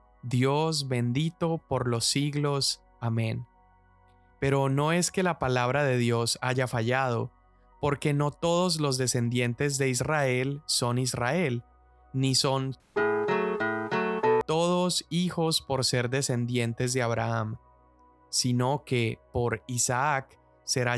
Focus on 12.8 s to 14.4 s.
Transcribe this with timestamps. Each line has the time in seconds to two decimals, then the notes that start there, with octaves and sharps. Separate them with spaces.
12.96 A2 G#4
13.28 F#3 A3
13.60 A2
13.91 F#3 A3
14.23 B2 A4